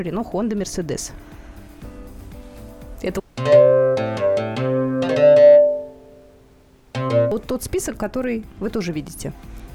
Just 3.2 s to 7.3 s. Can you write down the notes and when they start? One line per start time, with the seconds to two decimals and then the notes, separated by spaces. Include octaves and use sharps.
3.37 C3
3.45 D3
3.52 C3
3.97 A2
4.17 G2
4.37 A2
4.56 C3
5.02 F3
5.09 D#3
5.16 D3
5.36 D3
6.95 C3
7.10 A#2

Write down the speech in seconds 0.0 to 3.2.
Renault, Honda, Mercedes. Это